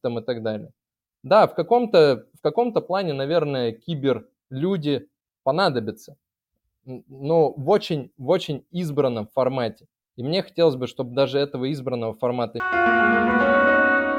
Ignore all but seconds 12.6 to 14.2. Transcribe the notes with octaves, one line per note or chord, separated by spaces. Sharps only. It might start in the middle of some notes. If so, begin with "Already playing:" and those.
Already playing: F#4
F4
A#3
G#3
A#3
B3 F#4
C#4
D#4
D#4